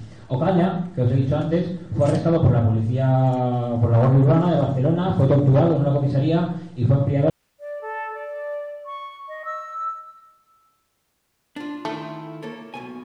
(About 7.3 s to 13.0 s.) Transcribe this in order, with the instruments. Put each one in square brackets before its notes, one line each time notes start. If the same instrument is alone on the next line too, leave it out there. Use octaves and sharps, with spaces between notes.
[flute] D5
A4
D5
C#6
D#5
E6
[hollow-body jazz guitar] D4 F4
[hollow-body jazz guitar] D#3 E4 F4 [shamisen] A3
[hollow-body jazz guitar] A#3 A4 C#5
B1 B2 G#5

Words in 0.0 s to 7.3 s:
Ocaña, que os he dicho antes, fue arrestado por la policía, por la Guardia Urbana de Barcelona, fue torturado en una comisaría y fue enviado a